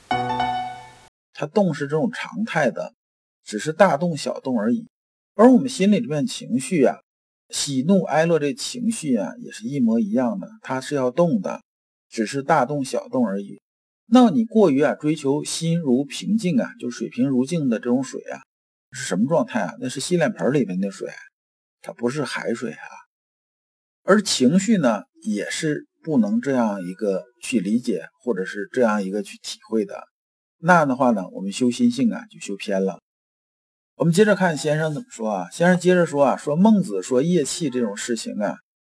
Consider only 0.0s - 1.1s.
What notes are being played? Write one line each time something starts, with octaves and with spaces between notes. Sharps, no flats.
B2 F#5
A5
F#5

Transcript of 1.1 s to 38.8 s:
它动是这种常态的，只是大动小动而已。而我们心里这边情绪啊，喜怒哀乐这情绪啊，也是一模一样的，它是要动的，只是大动小动而已。那你过于啊追求心如平静啊，就水平如镜的这种水啊，是什么状态啊？那是洗脸盆里面的水，它不是海水啊。而情绪呢，也是。不能这样一个去理解，或者是这样一个去体会的，那样的话呢，我们修心性啊就修偏了。我们接着看先生怎么说啊？先生接着说啊，说孟子说业气这种事情啊，